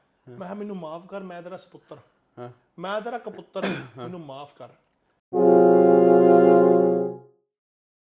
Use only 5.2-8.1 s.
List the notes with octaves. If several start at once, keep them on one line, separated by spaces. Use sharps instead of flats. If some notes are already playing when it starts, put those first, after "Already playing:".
C3 F#3 F4 F#4 G#4